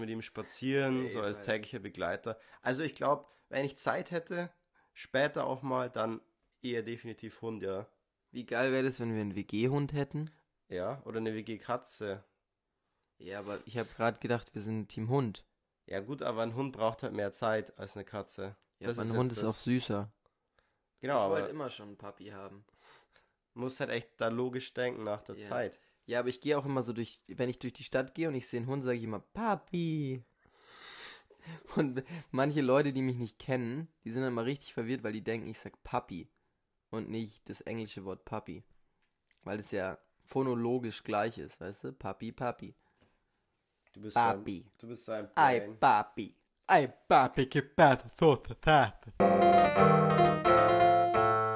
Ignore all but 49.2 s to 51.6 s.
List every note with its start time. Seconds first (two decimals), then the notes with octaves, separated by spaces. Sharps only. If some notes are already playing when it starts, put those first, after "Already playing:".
Already playing: A1 G2 F3
49.42 F4
49.53 F4
49.58 D#4
49.64 D4
49.76 G2 D#3 A3
50.10 D#4
50.18 F4
50.25 D#4
50.45 A2 F3 A3 F4
50.57 D#4
50.68 F4
50.80 F4
51.14 A2 A3